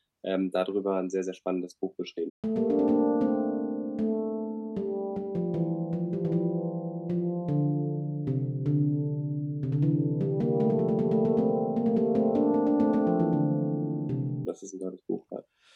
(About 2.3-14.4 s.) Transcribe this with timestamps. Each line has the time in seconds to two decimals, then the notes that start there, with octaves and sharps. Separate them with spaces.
2.44 A3
2.56 G3 A#3
2.70 D4
2.79 C4
2.88 A#3 D4
3.21 A3 C4
3.99 A3
4.76 G3
5.16 G3
5.35 F3
5.54 E3
5.93 F3
6.13 G3
6.25 E3
6.32 F3
7.10 F3
7.48 D3
8.27 C3
8.66 D3
9.63 C3
9.72 D3
9.82 E3
10.21 G3
10.40 G3 A#3
10.60 A3
10.70 G3
10.79 F3
10.89 A3
10.99 G3 A#3
11.11 A3
11.25 G3 A#3
11.37 A3 C4
11.76 A#3
11.86 A3
11.96 G3 A#3
12.15 A3 C4
12.35 A#3 D4
12.54 C4
12.67 D4
12.80 A3 C4
12.93 A3 C4
13.07 F3
13.20 E3
13.33 D3
14.09 C3